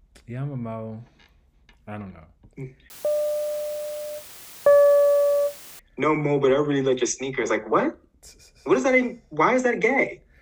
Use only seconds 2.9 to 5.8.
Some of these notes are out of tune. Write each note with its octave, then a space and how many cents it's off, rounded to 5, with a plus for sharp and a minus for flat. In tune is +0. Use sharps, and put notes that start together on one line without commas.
D5 +30
D5 -40